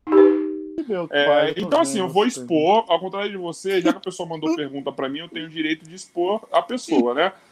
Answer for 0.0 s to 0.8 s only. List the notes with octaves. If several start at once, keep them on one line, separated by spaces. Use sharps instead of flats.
D#4
G4
B4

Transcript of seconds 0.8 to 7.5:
É, então, assim, eu vou expor, ao contrário de você, já que a pessoa mandou pergunta para mim, eu tenho o direito de expor a pessoa, né?